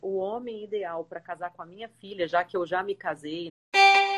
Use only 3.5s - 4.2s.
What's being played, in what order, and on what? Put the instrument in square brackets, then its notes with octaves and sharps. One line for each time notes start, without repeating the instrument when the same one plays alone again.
[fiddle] G4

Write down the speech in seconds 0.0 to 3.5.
O homem ideal para casar com a minha filha, já que eu já me casei,